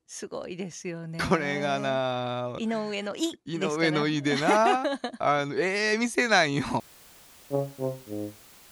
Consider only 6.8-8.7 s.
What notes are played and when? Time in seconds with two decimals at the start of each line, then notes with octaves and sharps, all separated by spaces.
7.51 C#3
7.80 C3
8.08 G#2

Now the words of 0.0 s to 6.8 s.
すごいですよね。これが。な、井上の井井ですから。上の井でな、あの、ええ店なんよ。